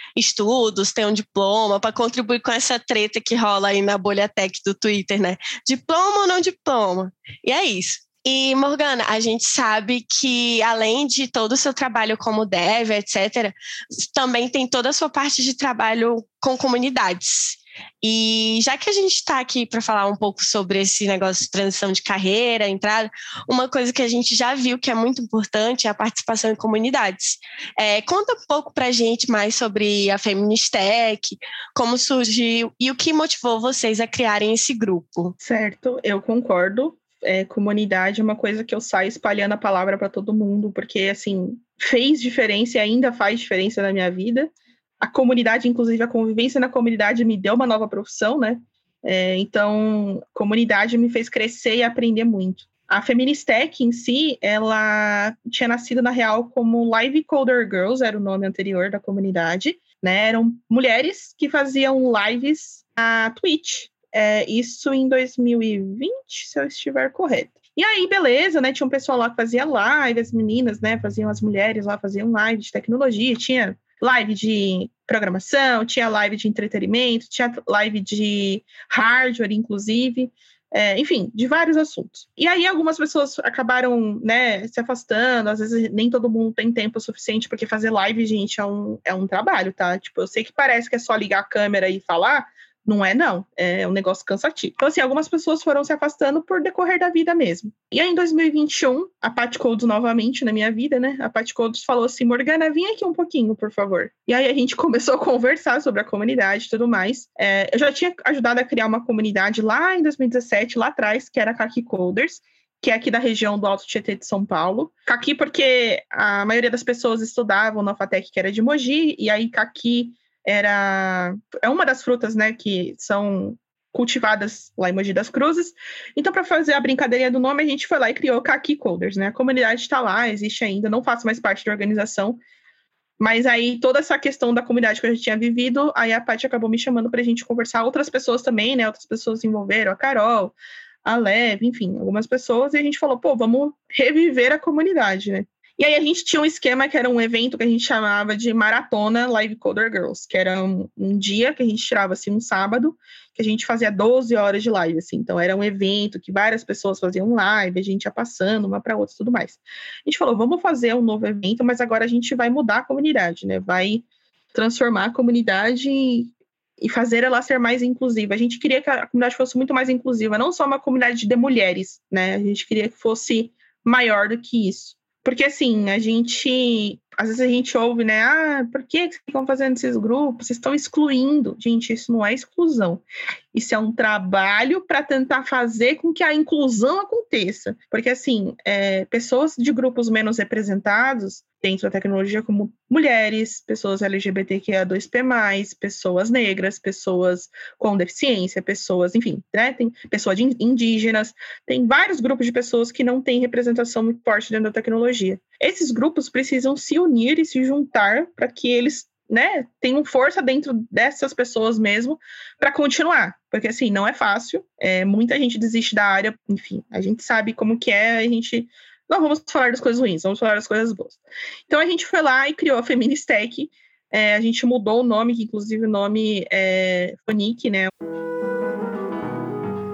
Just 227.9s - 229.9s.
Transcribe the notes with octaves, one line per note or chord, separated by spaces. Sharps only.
E3 G#3 B4
G3 A#3
G#3 B3
G#4
G3 A#3 A#4
G#3 B3
G4
G#3 B3 E4
B2 D#3 D#4
E4
G#4
G2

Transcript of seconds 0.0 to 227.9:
estudos, ter um diploma, para contribuir com essa treta que rola aí na bolha tech do Twitter, né? Diploma ou não diploma? E é isso. E, Morgana, a gente sabe que, além de todo o seu trabalho como dev, etc., também tem toda a sua parte de trabalho com comunidades. E já que a gente está aqui para falar um pouco sobre esse negócio de transição de carreira, entrada, uma coisa que a gente já viu que é muito importante é a participação em comunidades. É, conta um pouco para a gente mais sobre a Feministec, como surgiu e o que motivou vocês a criarem esse grupo. Certo, eu concordo é, comunidade é uma coisa que eu saio espalhando a palavra para todo mundo, porque, assim, fez diferença e ainda faz diferença na minha vida. A comunidade, inclusive, a convivência na comunidade me deu uma nova profissão, né? É, então, comunidade me fez crescer e aprender muito. A Feministec em si, ela tinha nascido na real como Live Coder Girls, era o nome anterior da comunidade, né? Eram mulheres que faziam lives na Twitch, é, isso em 2020, se eu estiver correto. E aí, beleza, né? Tinha um pessoal lá que fazia live, as meninas, né? Faziam as mulheres lá, faziam live de tecnologia, tinha live de programação, tinha live de entretenimento, tinha live de hardware, inclusive. É, enfim, de vários assuntos. E aí algumas pessoas acabaram, né, se afastando, às vezes nem todo mundo tem tempo suficiente, porque fazer live, gente, é um, é um trabalho, tá? Tipo, eu sei que parece que é só ligar a câmera e falar, não é, não. É um negócio cansativo. Então, assim, algumas pessoas foram se afastando por decorrer da vida mesmo. E aí, em 2021, a Pat Codes novamente na minha vida, né? A Pat Codes falou assim: Morgana, vem aqui um pouquinho, por favor. E aí a gente começou a conversar sobre a comunidade e tudo mais. É, eu já tinha ajudado a criar uma comunidade lá em 2017, lá atrás, que era a Kaki Coders que é aqui da região do Alto Tietê de São Paulo. Caqui porque a maioria das pessoas estudavam na FATEC, que era de Mogi, e aí Caqui era é uma das frutas, né, que são cultivadas lá em Mogi das Cruzes. Então, para fazer a brincadeirinha do nome, a gente foi lá e criou Kaki Coders, né? A comunidade está lá, existe ainda, não faço mais parte da organização. Mas aí, toda essa questão da comunidade que eu já tinha vivido, aí a Paty acabou me chamando para a gente conversar. Outras pessoas também, né? Outras pessoas se envolveram, a Carol, a Leve, enfim, algumas pessoas. E a gente falou, pô, vamos reviver a comunidade, né? E aí a gente tinha um esquema que era um evento que a gente chamava de Maratona Live Coder Girls, que era um, um, dia que a gente tirava assim um sábado, que a gente fazia 12 horas de live, assim. Então era um evento que várias pessoas faziam live, a gente ia passando uma para outra tudo mais. A gente falou, vamos fazer um novo evento, mas agora a gente vai mudar a comunidade, né? Vai transformar a comunidade e fazer ela ser mais inclusiva. A gente queria que a comunidade fosse muito mais inclusiva, não só uma comunidade de mulheres, né? A gente queria que fosse maior do que isso. Porque assim, a gente. Às vezes a gente ouve, né? Ah, por que vocês estão fazendo esses grupos? Vocês estão excluindo. Gente, isso não é exclusão. Isso é um trabalho para tentar fazer com que a inclusão aconteça. Porque, assim, é, pessoas de grupos menos representados dentro da tecnologia, como mulheres, pessoas LGBTQIA2P, pessoas negras, pessoas com deficiência, pessoas, enfim, né, tem pessoas indígenas, tem vários grupos de pessoas que não têm representação muito forte dentro da tecnologia. Esses grupos precisam se unir e se juntar para que eles né, tenham força dentro dessas pessoas mesmo para continuar, porque assim, não é fácil, é, muita gente desiste da área, enfim, a gente sabe como que é, a gente não vamos falar das coisas ruins, vamos falar das coisas boas. Então a gente foi lá e criou a Feministec. É, a gente mudou o nome, que inclusive o nome é Fonique, né?